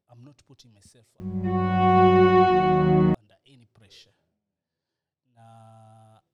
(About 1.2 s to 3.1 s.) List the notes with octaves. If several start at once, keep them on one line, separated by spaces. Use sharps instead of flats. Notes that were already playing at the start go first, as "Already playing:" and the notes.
Already playing: G2 F#3
F#4
D#2 D#3 F#3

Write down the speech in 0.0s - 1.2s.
i'm not putting myself